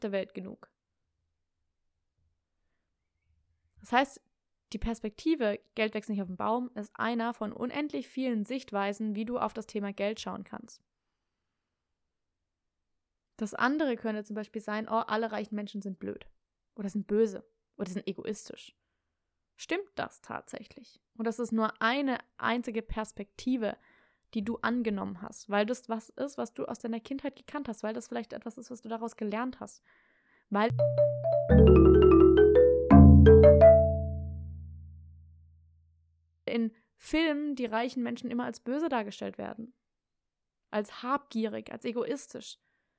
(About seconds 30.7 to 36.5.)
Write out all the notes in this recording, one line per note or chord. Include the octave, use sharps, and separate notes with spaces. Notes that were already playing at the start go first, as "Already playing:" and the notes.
Already playing: B2
D5
D5
E5
D5
D2 C#3 F#3 A3 C#4 B4
A4
F#4
E4
F#4
G#4
F#4
E4
F#4
G#4
B4
E2 C#3 G#3 C#4
A4
D5
E5